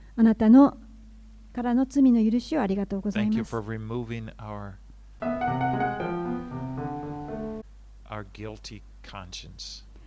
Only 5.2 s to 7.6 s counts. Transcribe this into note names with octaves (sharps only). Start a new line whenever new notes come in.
B3 E5
F#5
C3
F#5
G#3
F#5
F3 G5
B3
C3
D3
D3
A3